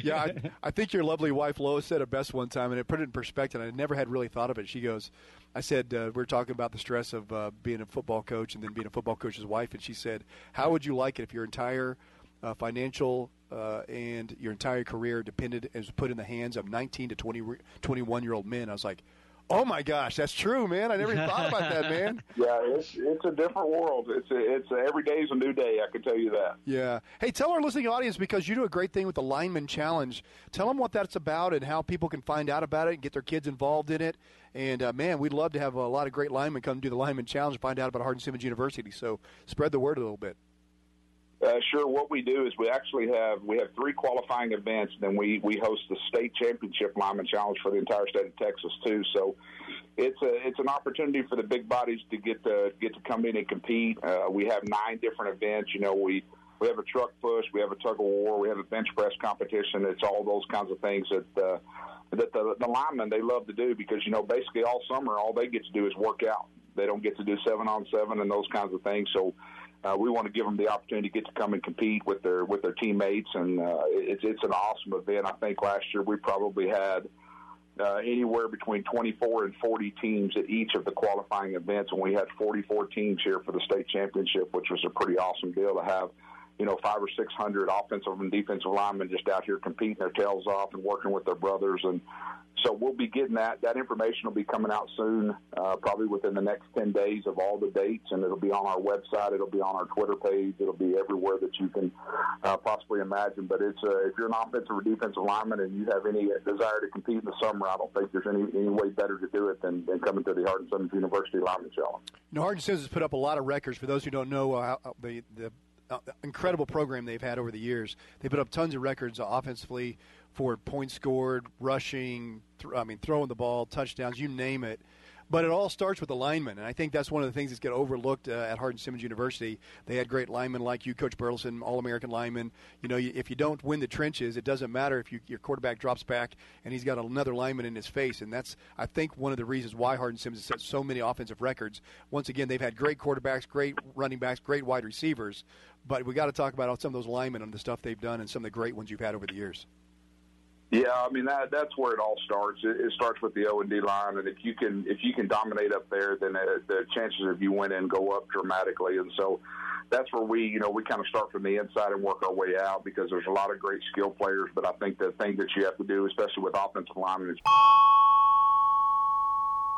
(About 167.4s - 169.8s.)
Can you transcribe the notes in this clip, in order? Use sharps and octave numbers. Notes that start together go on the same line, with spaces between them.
A5 C#6